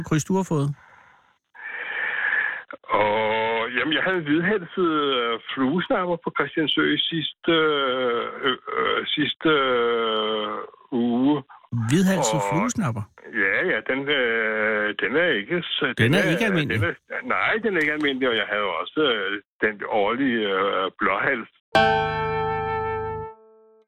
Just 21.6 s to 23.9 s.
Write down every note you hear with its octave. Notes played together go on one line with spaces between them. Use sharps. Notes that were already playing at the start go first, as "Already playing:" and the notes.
G#1 D#2 A3 A4 G5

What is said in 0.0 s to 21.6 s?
kryds, du har fået? Og jamen, jeg havde en hvidhalset øh, fluesnapper på Christiansø sidste, øh, øh, sidste øh, uge. Hvidhalset Og- fluesnapper. Ja, ja, den, øh, den er ikke... Så, Den er ikke almindelig? Den er, nej, den er ikke almindelig, og jeg havde også øh, den årlige øh, blåhals,